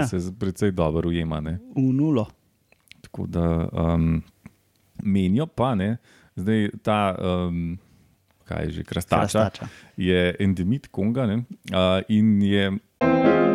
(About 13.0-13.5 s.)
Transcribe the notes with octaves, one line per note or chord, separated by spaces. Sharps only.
E3 C4 C5
G#3 C#4 F4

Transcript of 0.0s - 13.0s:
Ja. se precej dobro ujema. Ne? V nulo. Tako da um, menijo pa, ne, zdaj ta, um, kaj je že, krastača, Krastača. je endemit Konga ne, uh, in je